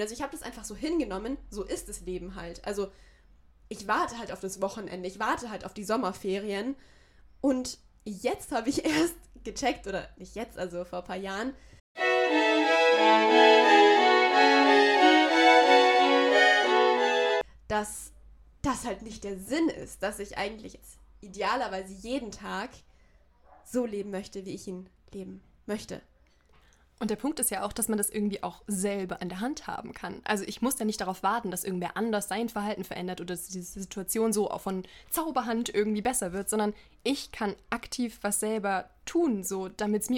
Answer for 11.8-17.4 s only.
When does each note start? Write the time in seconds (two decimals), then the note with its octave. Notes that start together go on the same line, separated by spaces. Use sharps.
11.97 F#4 B4 E5
12.31 D#4 A4 E5 A5
12.64 E4 B4 E5 G#5
12.97 A3 E4 A4
13.30 B3 E4 A4 E5 G#5
13.64 E4 G#4 D#5 A5
13.97 B3 F#4 A4
14.31 C#4 F#4 A4 E5 G#5
14.65 G#4 D#5 A5
14.97 D#4 F#4 C#5 F#5
15.31 E4 B4 F#5 A5
15.64 C#4 F#4 B4 F#5 A5
15.98 C#4 F#4 B4
16.31 G#4 D#5 F#5
16.65 B3 F#4 A4
16.98 G#4 B4 E5 A5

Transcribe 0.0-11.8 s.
Also ich habe das einfach so hingenommen, so ist das Leben halt. Also ich warte halt auf das Wochenende, ich warte halt auf die Sommerferien und jetzt habe ich erst gecheckt, oder nicht jetzt, also vor ein paar Jahren,